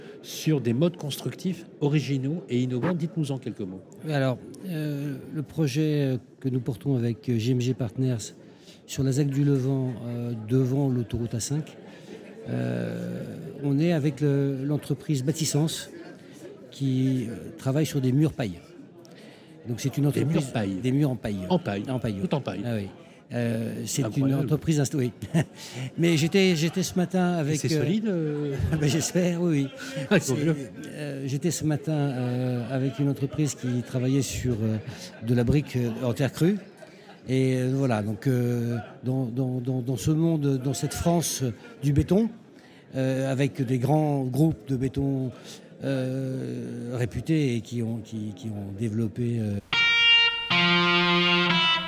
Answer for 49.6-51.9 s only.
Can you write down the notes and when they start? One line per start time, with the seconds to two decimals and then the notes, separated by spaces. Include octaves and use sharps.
49.74 A#4
50.52 F3
51.51 E4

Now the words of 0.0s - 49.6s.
sur des modes constructifs originaux et innovants. Dites-nous en quelques mots. Alors, euh, le projet que nous portons avec GMG Partners sur la ZAC du Levant euh, devant l'autoroute A5, on est avec l'entreprise Bâtissance qui travaille sur des murs paille. Donc c'est une entreprise. Des murs paille. Des murs en paille. En paille. En paille. Tout en paille. Ah oui. Euh, c'est une entreprise installée. Mais j'étais, j'étais ce matin avec. C'est solide. Euh, ben, j'espère, oui. Ah, euh, j'étais ce matin avec une entreprise qui travaillait sur de la brique en terre crue. Et voilà, donc dans, dans, dans, ce monde, dans cette France du béton, avec des grands groupes de béton réputés et qui ont, qui, ont développé